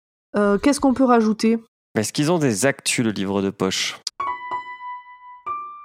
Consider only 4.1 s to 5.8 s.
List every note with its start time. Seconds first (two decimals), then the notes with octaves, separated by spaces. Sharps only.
4.20 C#6
4.27 B5
4.51 B5
5.46 D6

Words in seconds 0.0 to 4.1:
Euh, Qu'est-ce qu'on peut rajouter? Est-ce qu'ils ont des actus, le livre de poche?